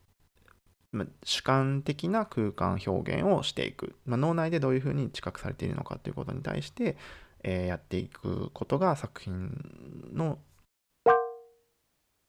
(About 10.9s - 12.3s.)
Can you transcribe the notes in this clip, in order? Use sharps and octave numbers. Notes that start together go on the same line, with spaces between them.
A#4 F5 F#5 C6 D6 G6